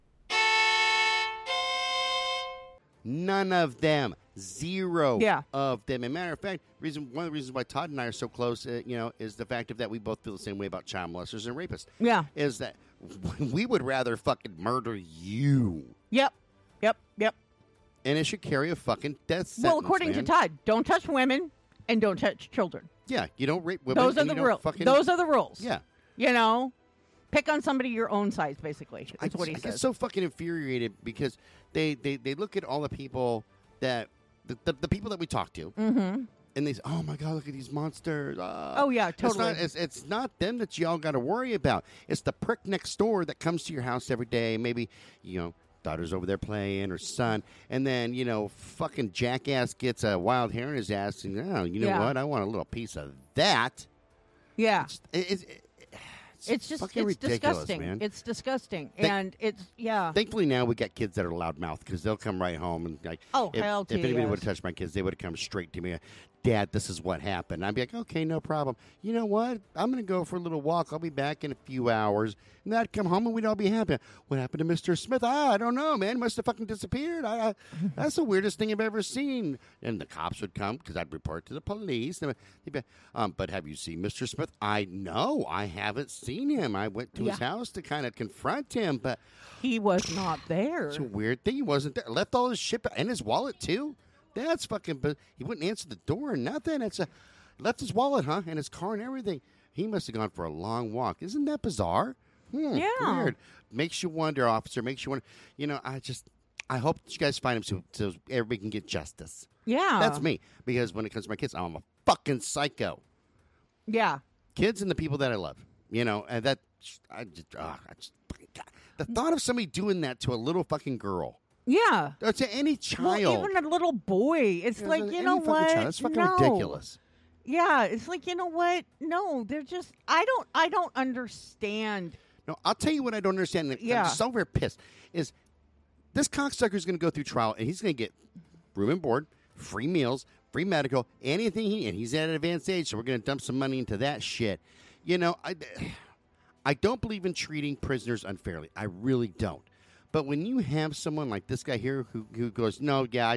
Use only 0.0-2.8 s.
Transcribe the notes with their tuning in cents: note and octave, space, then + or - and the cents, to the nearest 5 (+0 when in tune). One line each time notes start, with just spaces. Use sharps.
F#4 -20 A4 +5
C5 +0 F#5 -40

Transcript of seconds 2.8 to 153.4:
None of them. Zero Yeah. of them. And matter of fact, reason one of the reasons why Todd and I are so close, uh, you know, is the fact of that we both feel the same way about child molesters and rapists. Yeah. is that we would rather fucking murder you, yep, yep, yep. and it should carry a fucking death sentence. well, according man. to Todd, don't touch women and don't touch children. yeah, you don't rape women. Those are the rules. Fucking, Those are the rules. yeah. You know, pick on somebody your own size, basically. I, That's what he I get so fucking infuriated because they, they, they look at all the people that the, the, the people that we talk to, mm-hmm. And they say, "Oh my god, look at these monsters!" Ah." Oh, yeah, It's totally. not, it's, it's not them that y'all got to worry about. It's the prick next door that comes to your house every day. Maybe you know. Daughter's over there playing, or son, and then you know, fucking jackass gets a wild hair in his ass, and oh, you know Yeah. what? I want a little piece of that. yeah. It, it, it, It's just fucking it's disgusting. man. It's disgusting, They- and it's yeah. Thankfully, now we got kids that are loudmouth because they'll come right home and like. Oh, if, hell If anybody yes. would have touched my kids, they would have come straight to me. Dad, this is what happened. I'd be like, okay, no problem. You know what? I'm going to go for a little walk. I'll be back in a few hours. And then I'd come home and we'd all be happy. What happened to Mr. Smith? Ah, I don't know, man. Must have fucking disappeared. I, I, that's the weirdest thing I've ever seen. And the cops would come because I'd report to the police. They'd be, um, but have you seen Mr. Smith? I know. I haven't seen him. I went to his house to kind of confront him, but He was not there. it's a weird thing. He wasn't there. Left all his shit and his wallet too. That's fucking. But he wouldn't answer the door or nothing. It's a left his wallet, huh, and his car and everything. He must have gone for a long walk. Isn't that bizarre? Hmm, Yeah. Weird. Makes you wonder, officer. Makes you wonder. You know, I just. I hope that you guys find him so, so everybody can get justice. yeah. That's me. Because when it comes to my kids, I'm a fucking psycho. Yeah. Kids and the people that I love. You know, and that I just, ah, I just the thought of somebody doing that to a little fucking girl. Yeah. Or to any Well, child. even a little boy. It's Yeah, like, you know what? child. That's fucking no. ridiculous. Yeah, it's like, you know what? No, they're just I don't I don't understand. No, I'll tell you what I don't understand. and Yeah. I'm so very pissed. Is this cocksucker is going to go through trial and he's going to get room and board, free meals, free medical, anything he and he's at an advanced age, so we're going to dump some money into that shit. You know, I I don't believe in treating prisoners unfairly. I really don't. But when you have someone like this guy here who, who goes, no, yeah, I